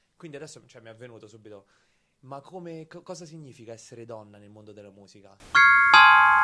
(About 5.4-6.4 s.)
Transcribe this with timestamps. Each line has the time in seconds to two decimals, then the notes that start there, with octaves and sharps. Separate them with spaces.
5.55 C#6 F6 G#6 C7 C#7
5.94 G#5 A5 C6 D#6 F6 G#6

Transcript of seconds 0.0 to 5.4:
Quindi adesso cioè, mi è venuto subito. Ma come, co- cosa significa essere donna nel mondo della musica?